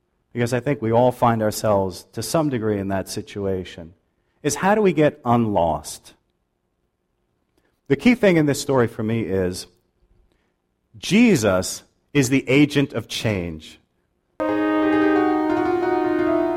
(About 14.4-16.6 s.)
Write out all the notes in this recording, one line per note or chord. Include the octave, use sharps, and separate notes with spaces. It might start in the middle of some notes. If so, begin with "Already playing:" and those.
Already playing: D#4 C5 C#5 D#5
G#4
G4
G#4
G4
F#4
F4
F#4
F4
D#4 F#4
F4
F4
E4